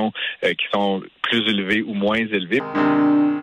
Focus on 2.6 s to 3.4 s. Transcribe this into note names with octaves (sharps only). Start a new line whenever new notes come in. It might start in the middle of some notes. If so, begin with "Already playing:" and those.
Already playing: C3 D#3 G#3
C3 D#3 G#3 D4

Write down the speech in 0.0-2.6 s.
euh, qui sont plus élevés ou moins élevés.